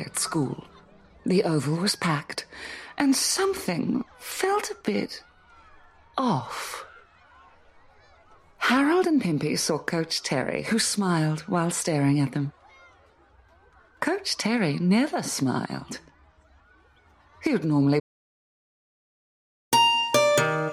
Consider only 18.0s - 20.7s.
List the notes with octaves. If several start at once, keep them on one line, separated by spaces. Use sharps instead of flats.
A#5
D5
D#3